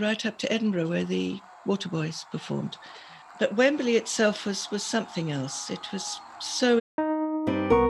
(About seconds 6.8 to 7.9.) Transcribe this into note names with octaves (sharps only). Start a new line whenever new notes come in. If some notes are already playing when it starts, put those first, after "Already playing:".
D#4
G2 G3 C4
C2 B3 A#4 C#6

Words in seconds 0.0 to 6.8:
right up to Edinburgh, where the Waterboys performed. But Wembley itself was, was something else. It was so